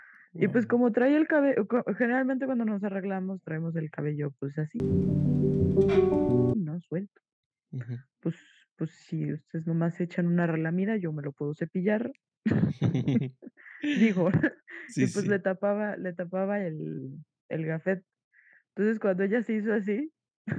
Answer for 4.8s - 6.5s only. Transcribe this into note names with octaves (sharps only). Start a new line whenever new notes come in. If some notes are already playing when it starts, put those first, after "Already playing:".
Already playing: F#2 D3 G3 B3
F#2
D3
B3
G3
F#2
G3
F#4
D4
B2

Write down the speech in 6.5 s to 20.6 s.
¿no? Suelto. Pues, pues si ustedes nomás echan una relamida, yo me lo puedo cepillar. Digo, y pues le tapaba, le tapaba el, el gafet. Entonces cuando ella se hizo así